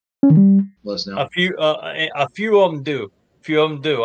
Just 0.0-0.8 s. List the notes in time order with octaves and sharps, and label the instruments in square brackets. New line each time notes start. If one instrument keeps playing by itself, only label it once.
[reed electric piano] C#4
D#3
G3